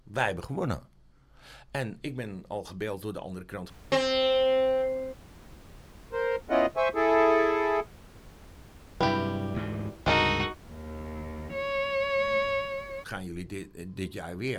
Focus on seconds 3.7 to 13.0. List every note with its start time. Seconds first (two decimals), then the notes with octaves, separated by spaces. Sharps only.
3.92 C4
6.13 A#4 C5
6.50 B3 C#4 E4 F4 D#5 F#5
6.77 C5 E5 G#5 C#6
6.95 E4 G#4 A4
9.01 G2 C3 F#3 G3 E4 G4 B4
9.54 D2 G#2 E3
10.06 C#2 G2 C3 G#3 D#4 F#4 A4 A#4
10.68 D#2
11.53 C#5